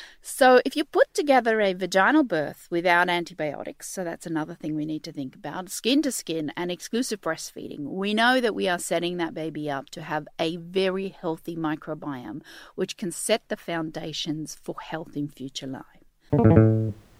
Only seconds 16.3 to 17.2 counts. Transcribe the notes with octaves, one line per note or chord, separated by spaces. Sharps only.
D3
A#3
A2
E3
A2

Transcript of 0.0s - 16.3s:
So, if you put together a vaginal birth without antibiotics, so that's another thing we need to think about, skin to skin and exclusive breastfeeding, we know that we are setting that baby up to have a very healthy microbiome, which can set the foundations for health in future life.